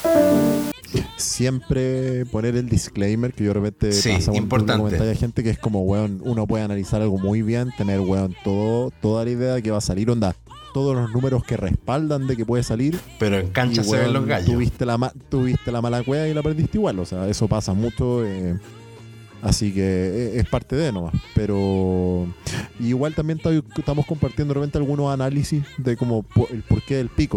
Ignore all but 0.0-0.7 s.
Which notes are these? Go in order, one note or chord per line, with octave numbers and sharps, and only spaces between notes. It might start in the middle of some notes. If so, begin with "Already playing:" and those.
E4
F#2 D4
D3 G3 A#3